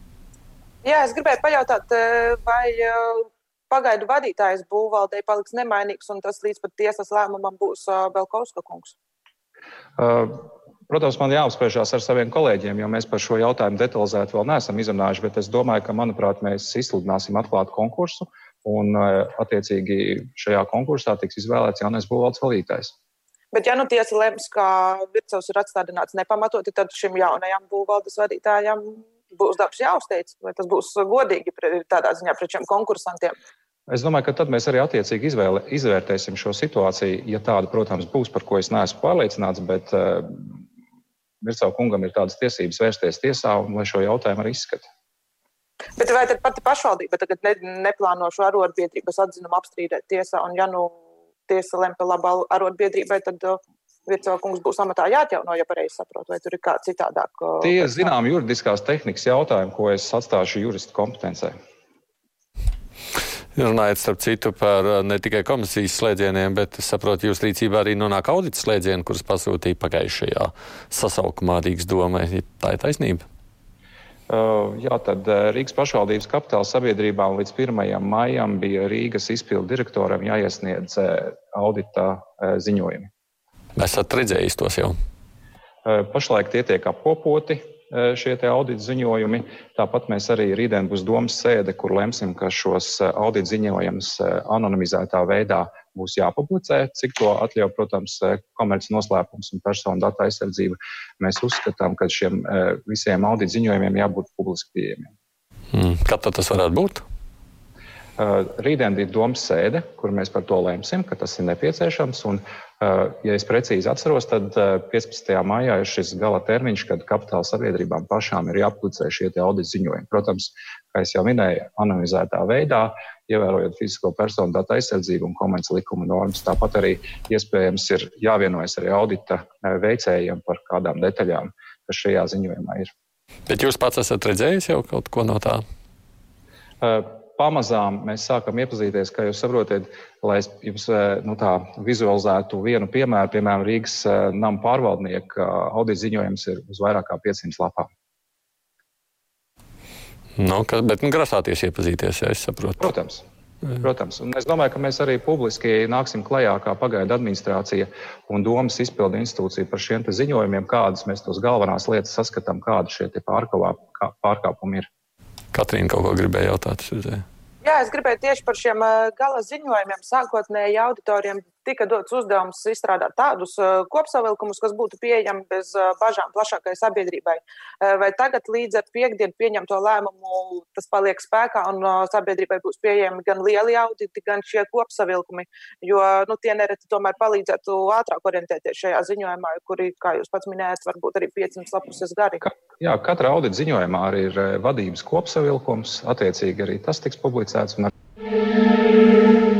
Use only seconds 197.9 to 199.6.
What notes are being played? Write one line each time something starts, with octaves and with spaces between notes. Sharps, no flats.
G#3 A#3 A4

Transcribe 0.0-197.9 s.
Jā, es gribēju pajautāt, eh, vai eh, pagaidu vadītājs būvvaldei paliks nemainīgs un tas līdz pat tiesas lēmumam būs Belkovska kungs? Protams, man jāapspriežās ar saviem kolēģiem, jo mēs par šo jautājumu detalizēti vēl neesam izrunājuši, bet es domāju, ka, manuprāt, mēs izsludināsim atklātu konkursu un, attiecīgi, šajā konkursā tiks izvēlēts jaunais būvvaldes vadītājs. Bet, ja nu tiesa lems, ka Vircevs ir atstādināts nepamatoti, tad šim jaunajam būvvaldes vadītājam būs darbs jāuzteic, vai tas būs godīgi tādā ziņā pret šiem konkursantiem. Es domāju, ka tad mēs arī attiecīgi izvēle, izvērtēsim šo situāciju. Ja tāda, protams, būs, par ko es neesmu pārliecināts, bet uh, Vircevs kungam ir tādas tiesības vērsties tiesā un lai šo jautājumu arī izskata. Bet vai tad pati pašvaldība tagad ne, neplāno šo arotbiedrības atzinumu apstrīdēt tiesā? Un, ja nu tiesa lem par labu arotbiedrībai, tad uh, Vircelkungs būs amatā jāatjauno, ja pareizi saprotu, vai tur ir kā citādāk. Uh, Tie ir zinām juridiskās tehnikas jautājumi, ko es atstāšu juristu kompetencē. Runājot starp citu par uh, ne tikai komisijas slēdzieniem, bet es saprotu, jūs rīcībā arī nonāk audita slēdzieni, kurus pasūtīja pagājušajā sasaukumā Rīgas domē. Tā ir taisnība. Uh, jā, tad uh, Rīgas pašvaldības kapitāla sabiedrībām līdz 1. maijam bija Rīgas izpildu direktoram jāiesniedz uh, audita ziņojumi. Esat redzējis tos jau? Pašlaik tie tiek apkopoti šie audita ziņojumi. Tāpat mēs arī rītdien būs domas sēde, kur lemsim, ka šos audita ziņojumus anonimizētā veidā būs jāpublicē, cik to atļauj, protams, komerces noslēpums un personu datu aizsardzība. Mēs uzskatām, ka šiem visiem audita ziņojumiem jābūt publiski pieejamiem. Hmm. Kad tas varētu būt? Rītdien ir domas sēde, kur mēs par to lēmsim, ka tas ir nepieciešams. Un, ja es precīzi atceros, tad 15. maijā ir šis gala termiņš, kad kapitāla sabiedrībām pašām ir jāpublicē šie audita ziņojumi. Protams, kā jau minēju, anonimizētā veidā, ievērojot fizisko personu datu aizsardzību un komerces likuma normas. Tāpat arī iespējams ir jāvienojas arī audita veicējiem par kādām detaļām, kas šajā ziņojumā ir. Bet jūs pats esat redzējis jau kaut ko no tā? Pamazām mēs sākam iepazīties, kā jūs saprotat, lai es jums eh, nu, tā, vizualizētu vienu piemēru. Piemēram, Rīgas eh, nama pārvaldnieka eh, audita ziņojums ir uz vairāk kā 500 lapām. Nu, ka, bet nu, grasāties iepazīties, ja es saprotu. Protams. Protams, un es domāju, ka mēs arī publiski nāksim klajā kā pagaidu administrācija un domas izpildu institūcija par šiem ziņojumiem, kādas mēs tos galvenās lietas saskatām, kādi šie pārkāpumi ir. Katrīna kaut ko gribēja jautāt. Jā, es gribēju tieši par šiem gala ziņojumiem. Sākotnēji auditoriem tika dots uzdevums izstrādāt tādus kopsavilkumus, kas būtu pieejami bez bažām plašākai sabiedrībai. Vai tagad līdz ar piekdienu pieņemto lēmumu tas paliek spēkā un sabiedrībai būs pieejami gan lieli auditi, gan šie kopsavilkumi, jo nu, tie nereti tomēr palīdzētu ātrāk orientēties šajā ziņojumā, kuri, kā jūs pats minējat, varbūt arī 500 lapuses gari. Ka, jā, katra audita ziņojumā arī ir vadības kopsavilkums, attiecīgi arī tas tiks publicēts un